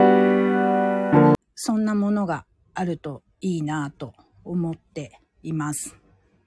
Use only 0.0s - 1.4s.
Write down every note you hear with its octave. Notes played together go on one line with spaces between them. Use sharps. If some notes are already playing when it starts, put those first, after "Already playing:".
Already playing: G3 B3 D4 F#4
D3 F3 A#3